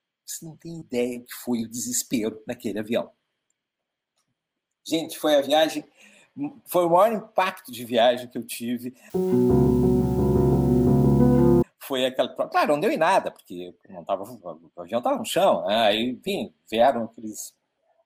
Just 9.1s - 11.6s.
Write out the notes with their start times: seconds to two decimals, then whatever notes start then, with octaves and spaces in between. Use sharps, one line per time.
9.14 F#3
9.32 B2
9.49 C#2
9.66 C#2
9.83 F#3
10.01 B2
10.18 C#2
10.35 C#2
10.52 F#3
10.69 B2
10.87 C#2
11.04 C#2
11.20 B3
11.38 F3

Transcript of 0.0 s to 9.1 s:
Você não tem ideia que foi o desespero naquele avião. Gente, foi a viagem foi o maior impacto de viagem que eu tive.